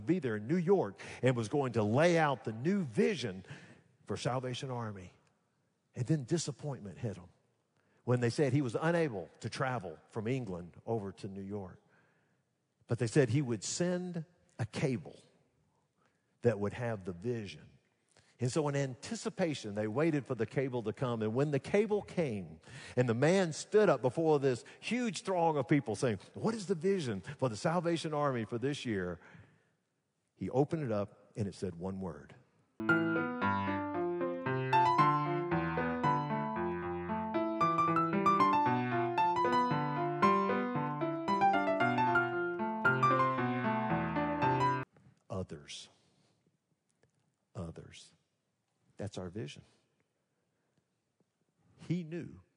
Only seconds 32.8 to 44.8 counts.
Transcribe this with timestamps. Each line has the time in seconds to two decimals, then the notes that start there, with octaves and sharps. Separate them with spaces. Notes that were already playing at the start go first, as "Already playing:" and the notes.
Already playing: A2
32.89 E3 F6
33.16 B3
33.42 G2
33.67 D4
33.94 F3
34.21 C4
34.46 C3
34.72 F4 A5
34.85 B5
34.98 D3 C6
35.26 F3
35.51 E2
35.77 B3
36.04 D3 B5
36.30 A3
36.56 F2
36.83 F2
37.09 A3
37.34 E4
37.61 E3 D6
37.78 D6
37.88 E3
37.96 E6
38.13 G3
38.26 D6
38.39 D4 C6
38.53 A5
38.66 B2
38.92 F4
39.18 F3 A5
39.36 B5
39.45 B3
39.52 B5
39.71 D3
39.96 F4
40.22 G3 C6
40.49 B3
40.75 D3
41.01 E4
41.28 G3 B5
41.41 G5
41.53 D4 F5
41.67 E5
41.80 B2 F5
41.98 A5
42.07 F4
42.15 F6
42.32 F3
42.59 A3
42.85 C3 F6
43.03 D6
43.11 C4
43.19 C6
43.38 B2
43.64 A3
43.90 E2
44.16 D4
44.42 C3 A5
44.60 B5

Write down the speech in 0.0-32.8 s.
be there in New York and was going to lay out the new vision for Salvation Army. And then disappointment hit him when they said he was unable to travel from England over to New York. But they said he would send a cable that would have the vision. And so in anticipation, they waited for the cable to come. And when the cable came and the man stood up before this huge throng of people saying, what is the vision for the Salvation Army for this year? He opened it up and it said one word,